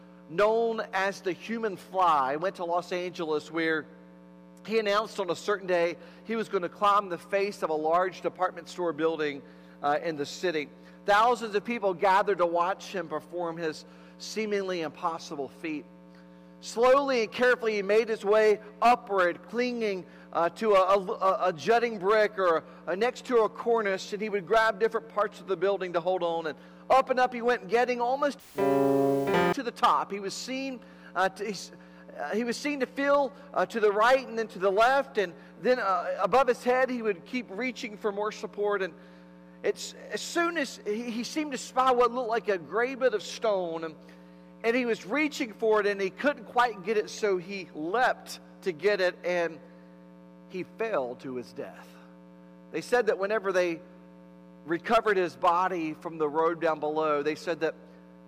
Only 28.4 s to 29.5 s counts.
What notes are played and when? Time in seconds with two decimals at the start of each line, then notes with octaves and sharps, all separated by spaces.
28.58 C#3 G3
29.27 G3
29.34 F3